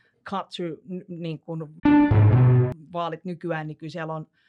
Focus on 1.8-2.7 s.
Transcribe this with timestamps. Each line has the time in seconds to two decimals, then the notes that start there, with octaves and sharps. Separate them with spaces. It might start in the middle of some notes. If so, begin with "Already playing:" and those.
1.85 D4
2.11 G#2
2.32 B2